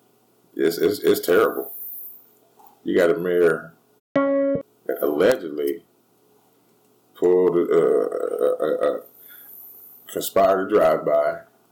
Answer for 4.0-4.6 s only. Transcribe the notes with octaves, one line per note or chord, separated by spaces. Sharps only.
C#4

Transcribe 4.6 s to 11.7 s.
that allegedly pulled uh, a, a, a conspired to drive by